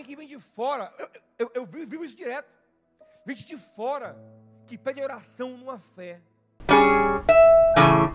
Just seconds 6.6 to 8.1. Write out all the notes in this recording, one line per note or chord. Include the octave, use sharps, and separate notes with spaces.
G3 C#4 G#4
E5
A2 C#3 E3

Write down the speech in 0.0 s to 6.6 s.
que vem de fora. Eu, eu, eu vivo isso direto. Gente de fora que pede oração numa fé